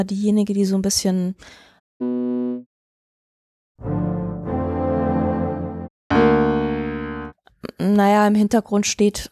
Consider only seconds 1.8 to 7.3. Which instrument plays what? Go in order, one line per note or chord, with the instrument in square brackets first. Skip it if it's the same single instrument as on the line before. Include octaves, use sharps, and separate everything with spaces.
[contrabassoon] B2
[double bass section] G#1 A2 D3 F3
F2 D3 E3 F3 A3 C4
[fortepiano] D2 A#3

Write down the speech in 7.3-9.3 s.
naja, im Hintergrund steht.